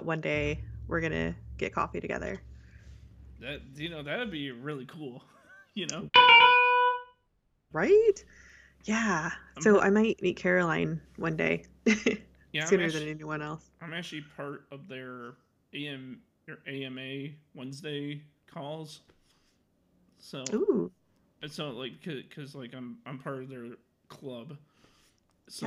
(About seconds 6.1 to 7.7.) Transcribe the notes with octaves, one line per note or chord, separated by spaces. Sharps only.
B4
A#4
B4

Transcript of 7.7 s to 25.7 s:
Right? Yeah. So I might meet Caroline one day Yeah. Sooner actu- than anyone else. I'm actually part of their AM or AMA Wednesday calls. So Ooh. and so like because like I'm I'm part of their club. So